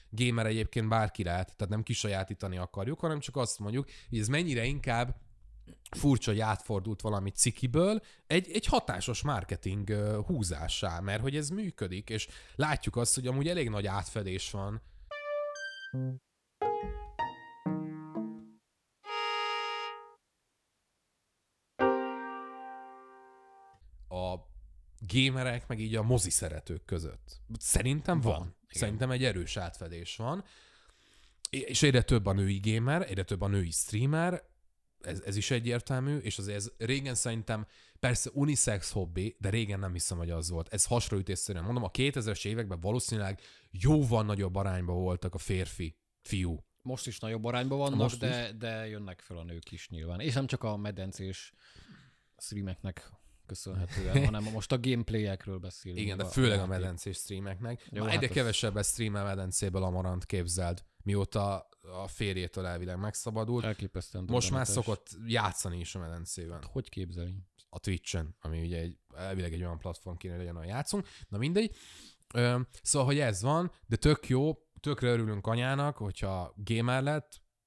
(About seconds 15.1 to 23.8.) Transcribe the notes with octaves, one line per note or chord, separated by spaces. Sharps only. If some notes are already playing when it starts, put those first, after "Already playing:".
D5
G6
C3
G#4 A#4 F#5
G1 C2 A#6
D#5 A5 A#5 A6
D#3 F#3
A3 E4
G#4 A#4
C4 G4 A#4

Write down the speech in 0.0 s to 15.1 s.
Gémer egyébként bárki lehet, tehát nem kisajátítani akarjuk, hanem csak azt mondjuk, hogy ez mennyire inkább furcsa, hogy átfordult valami cikiből egy, egy hatásos marketing húzássá, mert hogy ez működik, és látjuk azt, hogy amúgy elég nagy átfedés van